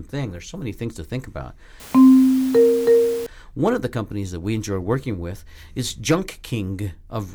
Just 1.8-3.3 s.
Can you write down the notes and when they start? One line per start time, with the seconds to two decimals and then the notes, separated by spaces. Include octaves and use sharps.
1.95 C4
2.55 A#4
2.87 A#4